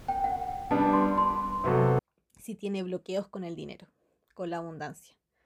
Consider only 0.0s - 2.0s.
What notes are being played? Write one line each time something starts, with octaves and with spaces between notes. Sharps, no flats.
G5
F#5
G3 B3 D4 A5
C6
C6
C3 F#3 B3 F#4 A4